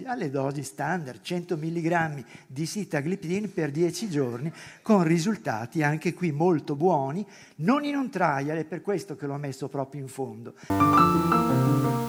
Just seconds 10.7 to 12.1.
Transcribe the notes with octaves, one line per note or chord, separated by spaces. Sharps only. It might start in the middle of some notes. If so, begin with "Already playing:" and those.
Already playing: G2
D3 D6
D6
F2 E6
E3
A#3 E6
C3
D3
A#3